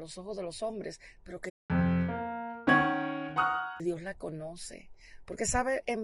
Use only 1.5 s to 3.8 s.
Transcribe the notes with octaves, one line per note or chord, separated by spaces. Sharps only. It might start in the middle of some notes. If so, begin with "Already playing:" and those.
F2 C3
A#3
D#3 C#4 F#5 C#6 G#6 F#7
F#5 A#5 C#6 D#6 F6 F#6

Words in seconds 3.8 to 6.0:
Dios la conoce, porque sabe en